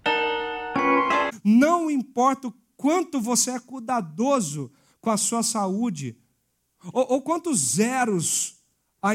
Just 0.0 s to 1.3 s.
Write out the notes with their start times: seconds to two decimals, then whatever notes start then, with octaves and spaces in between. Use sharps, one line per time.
0.06 D#4 A#4 D5 F#5 A5
0.76 C#4 F4 B4 G5 C#6 B6
0.96 C6
1.10 G#4 D5 E5 A5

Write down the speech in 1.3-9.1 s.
Não importa o quanto você é cuidadoso com a sua saúde ou, ou quantos zeros há